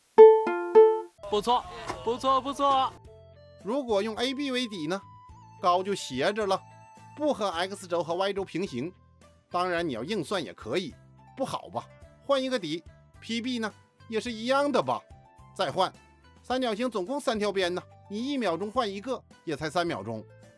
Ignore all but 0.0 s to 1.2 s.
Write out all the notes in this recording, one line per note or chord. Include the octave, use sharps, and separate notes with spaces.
A4
F4
A4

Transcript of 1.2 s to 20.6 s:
不错，不错，不错。如果用 AB 为底呢？高就斜着了，不和 x 轴和 y 轴平行。当然你要硬算也可以，不好吧？换一个底，PB 呢 也是一样的吧？再换，三角形总共三条边呢，你一秒钟换一个也才三秒钟。